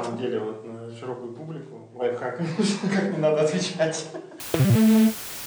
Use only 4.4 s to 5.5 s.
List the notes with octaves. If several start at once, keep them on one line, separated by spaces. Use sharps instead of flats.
E3
C3
G3
A#2
A3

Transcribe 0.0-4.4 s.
На самом деле, вот на широкую публику лайфхак, как не надо отвечать.